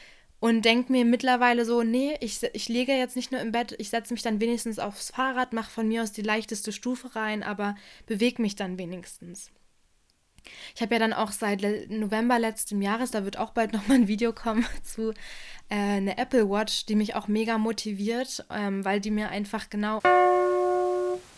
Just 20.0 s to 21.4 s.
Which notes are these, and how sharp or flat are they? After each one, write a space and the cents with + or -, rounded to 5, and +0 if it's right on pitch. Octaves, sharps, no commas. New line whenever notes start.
F#4 -40 D5 +0 F#5 -45